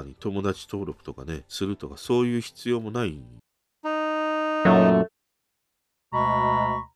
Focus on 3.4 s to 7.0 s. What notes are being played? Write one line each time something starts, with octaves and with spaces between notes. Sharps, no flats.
D#4
F#2 A#2 F#3 A4 E5
D2 B2 G#3 A#5 B5 C#6